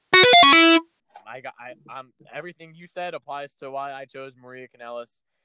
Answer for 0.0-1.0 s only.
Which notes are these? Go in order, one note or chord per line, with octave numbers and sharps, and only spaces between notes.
F#4
B4
F5
C#4
E4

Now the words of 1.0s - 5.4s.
I got I I'm everything you said applies to why I chose Maria Kanellis,